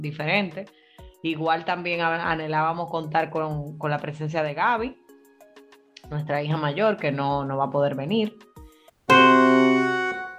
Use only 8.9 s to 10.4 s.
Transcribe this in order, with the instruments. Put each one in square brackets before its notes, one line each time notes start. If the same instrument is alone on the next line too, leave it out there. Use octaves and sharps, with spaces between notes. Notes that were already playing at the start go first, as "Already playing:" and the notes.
[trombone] C3 [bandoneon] F#4 F#5 [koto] C5